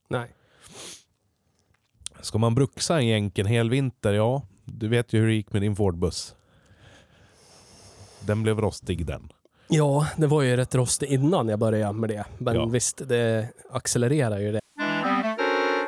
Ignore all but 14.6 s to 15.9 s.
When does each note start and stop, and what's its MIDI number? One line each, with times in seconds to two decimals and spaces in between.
14.79 15.01 52
14.79 15.01 56
14.79 15.01 62
15.03 15.20 55
15.03 15.20 59
15.03 15.20 60
15.21 15.31 57
15.37 15.84 61
15.37 15.84 62
15.37 15.84 66
15.37 15.84 69
15.37 15.84 70
15.37 15.84 72